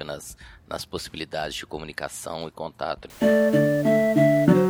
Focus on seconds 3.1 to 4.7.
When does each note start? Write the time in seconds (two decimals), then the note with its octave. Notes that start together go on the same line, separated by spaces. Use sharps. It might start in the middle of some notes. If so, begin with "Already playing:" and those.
3.21 A3 D5
3.52 D3 D5
3.84 A3 E5
4.15 D3 E5
4.48 F#3 D5
4.55 C5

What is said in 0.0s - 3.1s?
nas, nas possibilidades de comunicação e contato